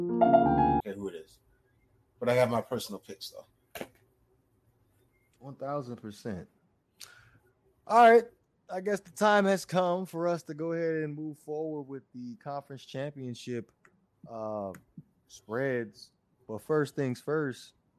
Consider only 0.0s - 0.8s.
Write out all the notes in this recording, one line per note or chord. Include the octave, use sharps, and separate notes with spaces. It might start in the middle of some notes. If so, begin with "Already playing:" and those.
Already playing: F3
A#3
F5
C#3
F5
D2 G5
G#5